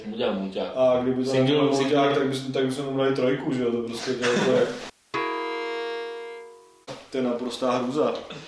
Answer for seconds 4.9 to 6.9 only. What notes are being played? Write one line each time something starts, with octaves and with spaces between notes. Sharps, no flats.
A#3 E4 F#4 G#4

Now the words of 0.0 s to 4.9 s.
Mulťák, mulťák. A kdyby to Single, nebyl mulťák, tak bychom, tak bychom tomu dali trojku, že jo, to prostě to, je- to, je,